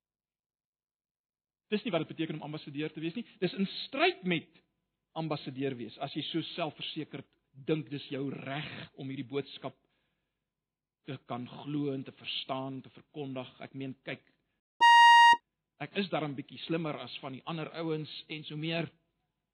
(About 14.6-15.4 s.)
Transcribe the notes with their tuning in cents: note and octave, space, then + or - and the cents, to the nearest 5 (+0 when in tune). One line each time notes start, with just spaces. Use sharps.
A#5 +15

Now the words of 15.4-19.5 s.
Ek is darm bietjie slimmer as van die ander ouens en so meer.